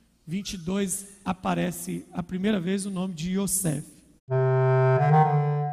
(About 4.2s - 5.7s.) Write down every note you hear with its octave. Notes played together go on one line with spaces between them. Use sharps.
C3
D3
D#3
D3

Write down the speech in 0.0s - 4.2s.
22, aparece a primeira vez o nome de Yosef,